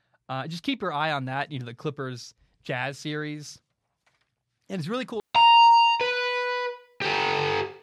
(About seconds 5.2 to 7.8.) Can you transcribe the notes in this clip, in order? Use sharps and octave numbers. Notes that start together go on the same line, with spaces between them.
A#5
B4
G4 A4